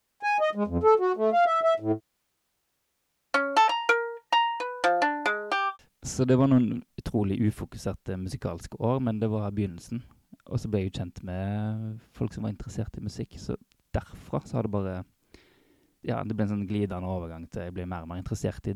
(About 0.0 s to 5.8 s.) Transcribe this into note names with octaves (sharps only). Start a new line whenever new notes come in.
G#5
D#5
G#3
F2
A4
F#4
A3
F5
E5
E5
A2
C#4
A4
A#5
A#4
A#5
B4
F3
D4
G#3
G4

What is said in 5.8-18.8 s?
Så det var noen utrolig ufokuserte musikalske år, men det var begynnelsen. Og så ble jeg jo kjent med folk som var interessert i musikk, så derfra så har det bare Ja, det ble en sånn glidende overgang til jeg ble mer og mer interessert i